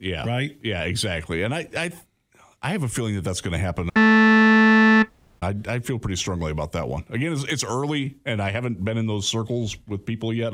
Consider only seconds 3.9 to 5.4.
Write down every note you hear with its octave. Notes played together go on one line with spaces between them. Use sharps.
A3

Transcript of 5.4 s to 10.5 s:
I, I feel pretty strongly about that one. Again, it's, it's early, and I haven't been in those circles with people yet.